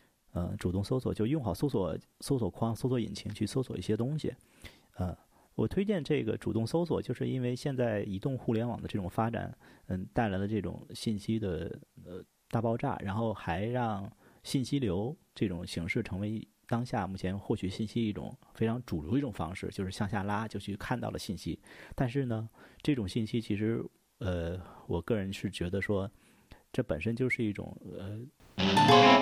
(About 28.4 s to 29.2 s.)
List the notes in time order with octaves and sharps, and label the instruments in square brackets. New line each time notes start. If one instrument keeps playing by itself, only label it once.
[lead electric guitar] F#2 G3
[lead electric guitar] A#2 D3 [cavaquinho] A5
[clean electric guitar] B2 C5 [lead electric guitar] B3 F5 [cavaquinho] G#4 C#5
[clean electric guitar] C4 C#4 E4